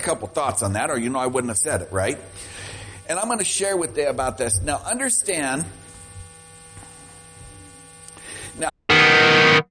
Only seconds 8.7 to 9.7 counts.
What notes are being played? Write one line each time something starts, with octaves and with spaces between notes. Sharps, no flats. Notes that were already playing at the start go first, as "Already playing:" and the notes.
D#3 B3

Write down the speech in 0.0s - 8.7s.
a couple thoughts on that or you know I wouldn't have said it, right? And I'm going to share with you about this. Now understand, now